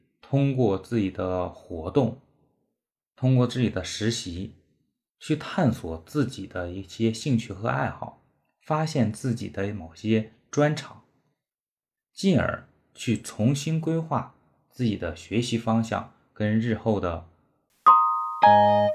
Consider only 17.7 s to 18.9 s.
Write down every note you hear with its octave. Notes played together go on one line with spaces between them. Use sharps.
A#5 C6 D#6
G#2 D#5 G#5 A#5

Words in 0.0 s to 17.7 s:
通过自己的活动，通过自己的实习，去探索自己的一些兴趣和爱好，发现自己的某些专长。进而去重新规划自己的学习方向跟日后的，